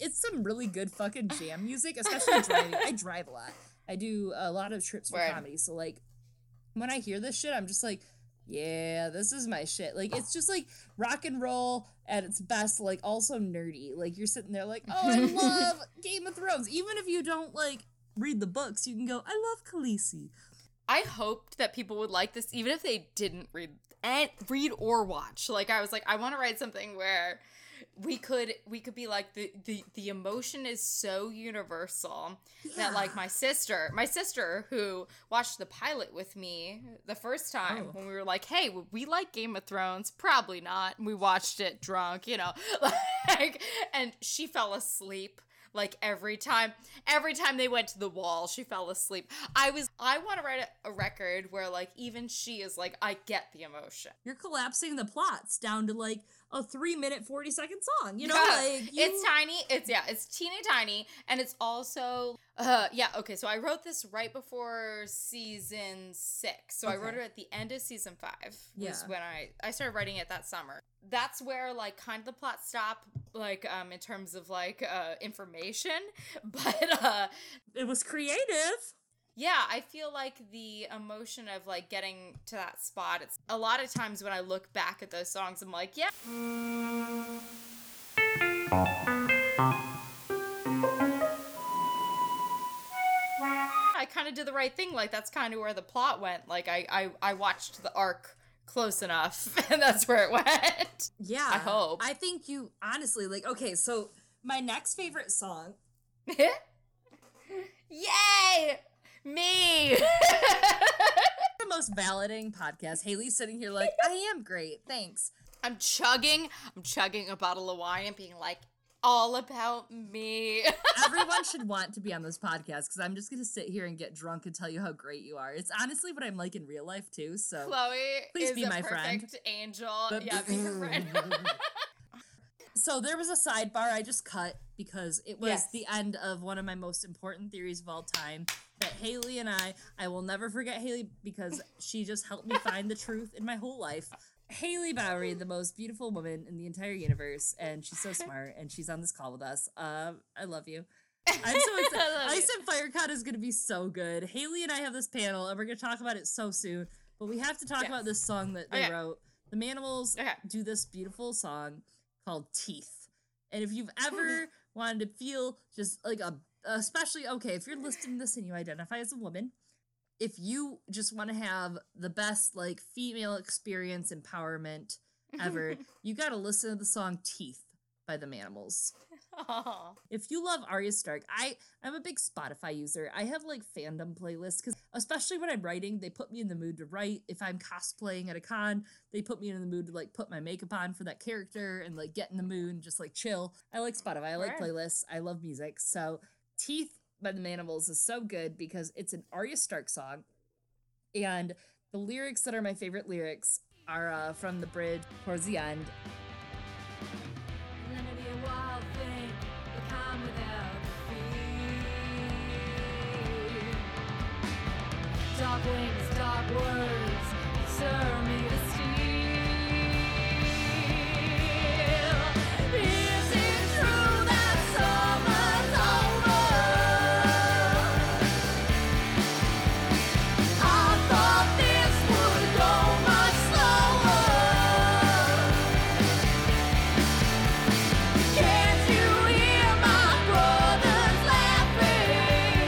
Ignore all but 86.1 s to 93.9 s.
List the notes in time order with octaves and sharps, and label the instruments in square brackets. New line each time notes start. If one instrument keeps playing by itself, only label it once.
[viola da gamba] A#3
[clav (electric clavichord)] A4
F4
F#2
A5
B3
C5
C3
G#5
[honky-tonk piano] G4
C3
C5
C#4
D#5
[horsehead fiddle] B5
[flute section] F#5
C#4
D#6